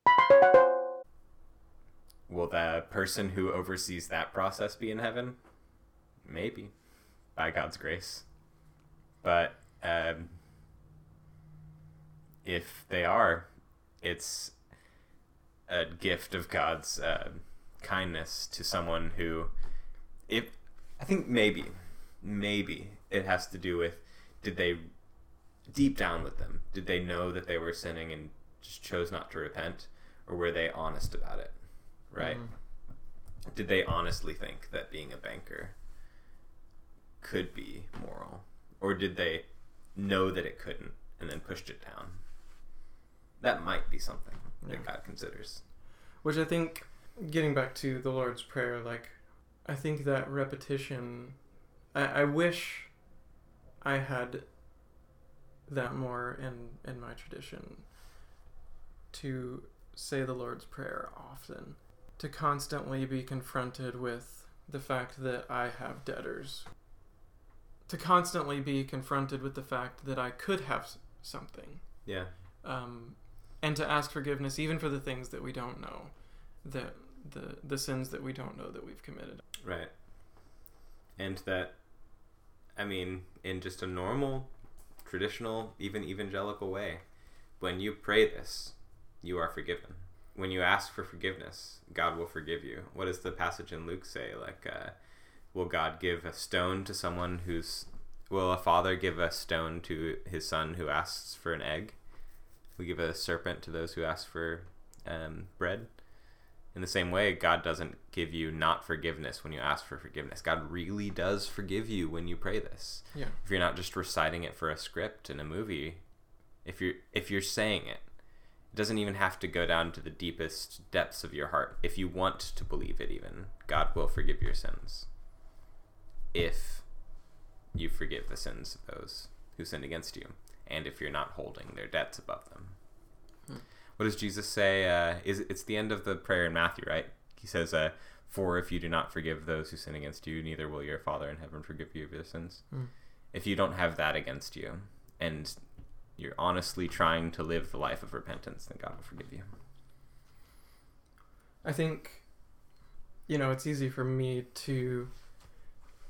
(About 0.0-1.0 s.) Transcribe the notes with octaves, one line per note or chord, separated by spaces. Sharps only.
B5
C6
C#5
F#5
C5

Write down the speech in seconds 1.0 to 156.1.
Will the person who oversees that process be in heaven? Maybe, by God's grace. But um, if they are, it's a gift of God's uh, kindness to someone who, if I think maybe, maybe it has to do with did they deep down with them did they know that they were sinning and just chose not to repent, or were they honest about it? Right? Mhm. Did they honestly think that being a banker could be moral? Or did they know that it couldn't and then pushed it down? That might be something Yeah. that God considers. Which I think, getting back to the Lord's Prayer, like, I think that repetition, I, I wish I had that more in, in my tradition to say the Lord's Prayer often, to constantly be confronted with the fact that I have debtors, to constantly be confronted with the fact that I could have something Yeah. um, and to ask forgiveness even for the things that we don't know, that the the sins that we don't know that we've committed. Right. And that, I mean, in just a normal, traditional, even evangelical way, when you pray this, you are forgiven. When you ask for forgiveness, God will forgive you. What does the passage in Luke say? Like, uh, will God give a stone to someone who's. Will a father give a stone to his son who asks for an egg? We give a serpent to those who ask for um, bread. In the same way, God doesn't give you not forgiveness when you ask for forgiveness. God really does forgive you when you pray this. Yeah. If you're not just reciting it for a script in a movie, if you're if you're saying it, it doesn't even have to go down to the deepest depths of your heart. If you want to believe it even, God will forgive your sins. If you forgive the sins of those who sinned against you, and if you're not holding their debts above them. Hmm. What does Jesus say? Uh, is it's the end of the prayer in Matthew, right? He says, uh, "For if you do not forgive those who sin against you, neither will your Father in heaven forgive you of your sins." Hmm. If you don't have that against you, and you're honestly trying to live the life of repentance, then God will forgive you. I think, you know, it's easy for me to